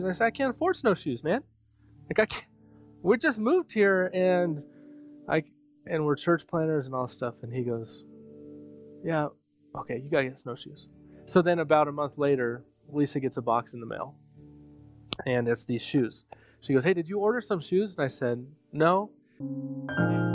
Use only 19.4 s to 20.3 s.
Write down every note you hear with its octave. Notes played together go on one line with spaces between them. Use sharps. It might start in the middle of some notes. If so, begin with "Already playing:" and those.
Already playing: C#3 C4
G6
A#2 F3 G#3 D#4 F6